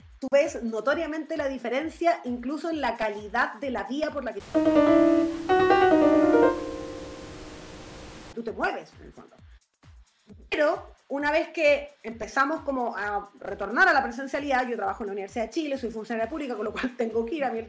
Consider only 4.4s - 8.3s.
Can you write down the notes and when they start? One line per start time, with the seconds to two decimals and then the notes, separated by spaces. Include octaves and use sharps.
4.55 D#4
4.65 D#4
4.75 D4
4.86 E4
5.49 F#4
5.60 F#4
5.70 G4
5.81 F#4
5.91 D#4
6.01 D4
6.12 D#4
6.22 F4
6.33 A#4
6.43 C5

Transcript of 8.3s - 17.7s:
tú te mueves, en el fondo. Pero una vez que empezamos como a retornar a la presencialidad, yo trabajo en la Universidad de Chile, soy funcionaria pública, con lo cual tengo que ir, a mí el